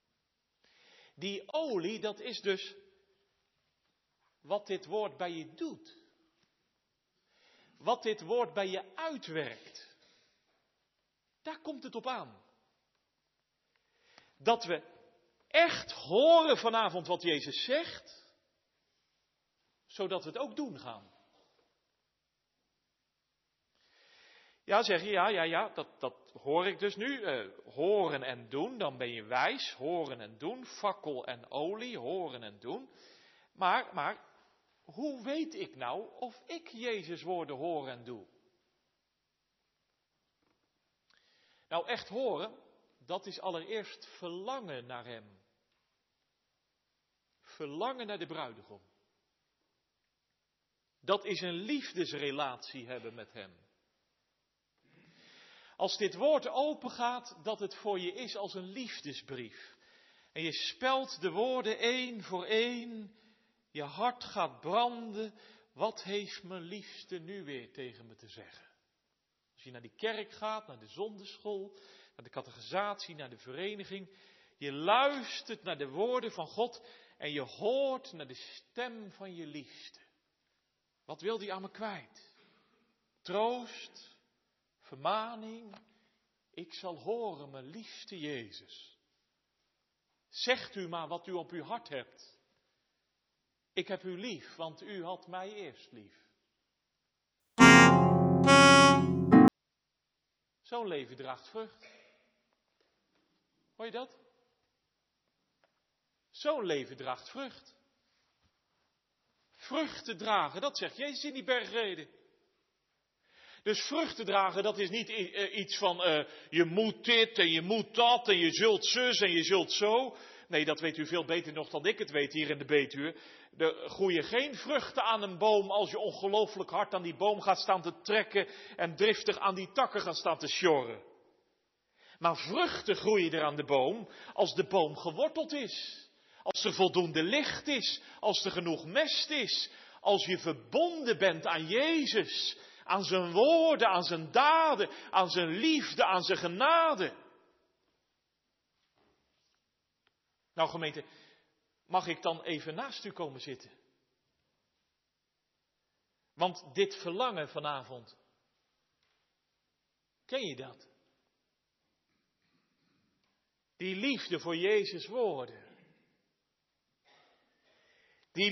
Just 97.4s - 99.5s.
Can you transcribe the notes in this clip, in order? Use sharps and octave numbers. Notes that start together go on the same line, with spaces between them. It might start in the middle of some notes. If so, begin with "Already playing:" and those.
F#2 C#3 F3 A#3 C4
C#4
A#2 F#3 C4 D#4 A4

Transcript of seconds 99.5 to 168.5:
Zo'n leven draagt vrucht. Hoor je dat? Zo'n leven draagt vrucht. Vruchten dragen, dat zegt Jezus in die bergreden. Dus vruchten dragen, dat is niet eh, iets van uh, je moet dit en je moet dat en je zult zus en je zult zo. Nee, dat weet u veel beter nog dan ik het weet hier in de Betuwe. Er groeien geen vruchten aan een boom als je ongelooflijk hard aan die boom gaat staan te trekken en driftig aan die takken gaat staan te sjorren. Maar vruchten groeien er aan de boom als de boom geworteld is. Als er voldoende licht is, als er genoeg mest is, als je verbonden bent aan Jezus, aan zijn woorden, aan zijn daden, aan zijn liefde, aan zijn genade. Nou gemeente, mag ik dan even naast u komen zitten? Want dit verlangen vanavond, ken je dat? Die liefde voor Jezus woorden. Die